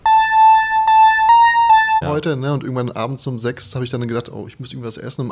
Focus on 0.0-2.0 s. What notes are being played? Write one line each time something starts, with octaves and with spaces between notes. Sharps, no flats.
A5
A5
A#5
A5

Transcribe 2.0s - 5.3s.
Ja. heute, ne? Und irgendwann abends um sechs habe ich dann gedacht, oh, ich muss irgendwas essen, um